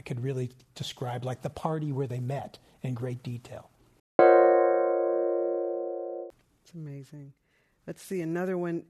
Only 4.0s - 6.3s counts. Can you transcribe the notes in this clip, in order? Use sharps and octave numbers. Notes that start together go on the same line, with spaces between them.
F4 A#4 C5 C#5 D#5 F#5